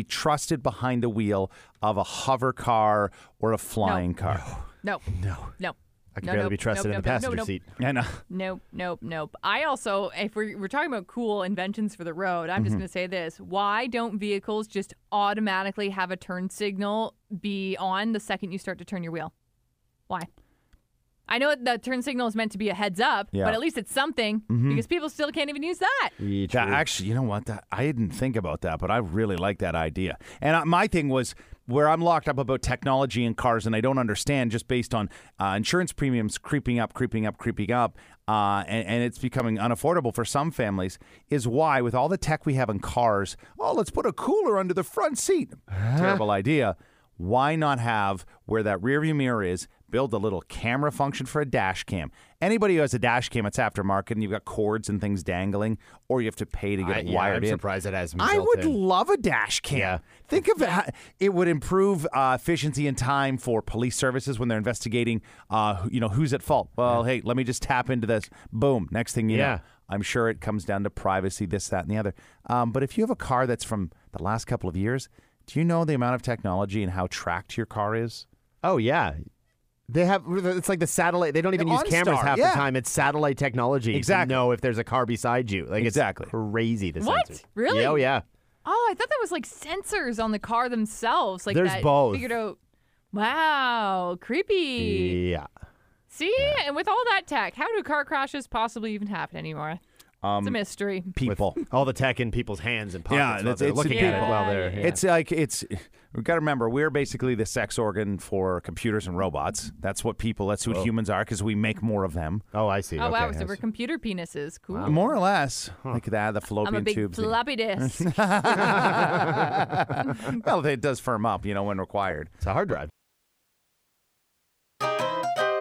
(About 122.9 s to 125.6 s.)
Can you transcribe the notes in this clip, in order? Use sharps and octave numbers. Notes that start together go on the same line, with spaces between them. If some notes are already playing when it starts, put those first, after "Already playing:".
D#4 G4 G#4
E3 D#4 E4 C5
F5
G4 C5 D#5 F#5